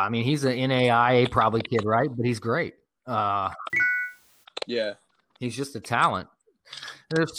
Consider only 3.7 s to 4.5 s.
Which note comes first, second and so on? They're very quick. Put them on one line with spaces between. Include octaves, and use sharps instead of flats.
B6 C#7 F#6